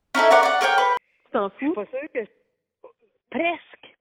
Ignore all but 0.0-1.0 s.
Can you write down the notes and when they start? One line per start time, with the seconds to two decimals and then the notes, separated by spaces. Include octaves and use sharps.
0.15 C#4 D#4 E4 A4
0.31 A#4 C#5 D5 F#5
0.43 D5 F#5
0.61 A4 A#4 C#5 G5
0.78 B4